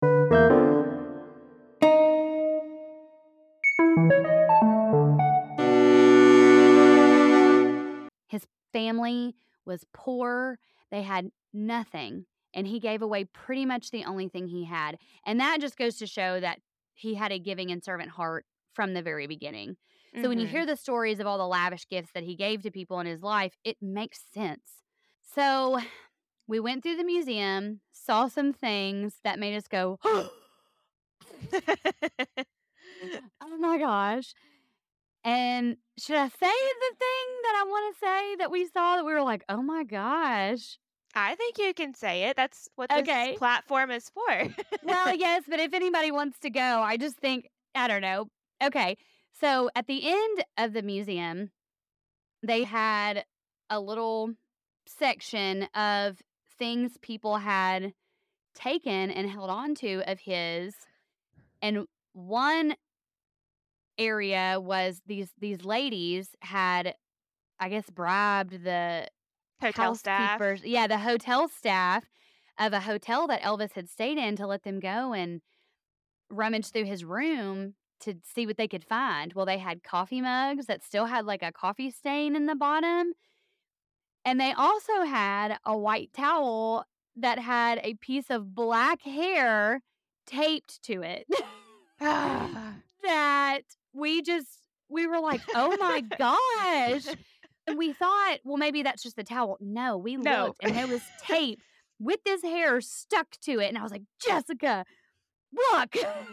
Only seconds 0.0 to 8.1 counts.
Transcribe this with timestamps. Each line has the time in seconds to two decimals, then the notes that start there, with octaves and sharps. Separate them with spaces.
0.02 D3 B4
0.31 E2 A#3 E5 G6
0.50 D3 B3 C4 F4
1.82 D#4
3.64 C#7
3.79 E4
3.97 E3
4.10 C#5
4.24 D#5
4.49 A5
4.62 A3
4.93 D3
5.19 F#5
5.57 B2 D4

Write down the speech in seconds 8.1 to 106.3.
His family was poor, they had nothing. And he gave away pretty much the only thing he had. And that just goes to show that he had a giving and servant heart from the very beginning. So when you Mhm. hear the stories of all the lavish gifts that he gave to people in his life, it makes sense. So we went through the museum, saw some things that made us go, oh my gosh. And should I say the thing that I want to say that we saw that we were like, oh my gosh? I think you can say it. That's what Okay. this platform is for. well, yes, but if anybody wants to go, I just think, I don't know. Okay. So at the end of the museum, they had a little section of things people had taken and held on to of his. And one area was these these ladies had I guess bribed the Hotel staff. Yeah, the hotel staff of a hotel that Elvis had stayed in to let them go and rummage through his room to see what they could find. Well, they had coffee mugs that still had like a coffee stain in the bottom. And they also had a white towel that had a piece of black hair taped to it. Ah. that we just we were like, "Oh my gosh." And we thought, well, maybe that's just the towel. No, we No. looked and there was tape with this hair stuck to it. And I was like, Jessica, look.